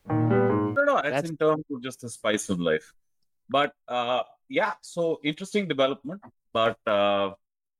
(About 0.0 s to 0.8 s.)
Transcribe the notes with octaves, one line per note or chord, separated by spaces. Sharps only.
A#2 D#3
G3 B3
G#2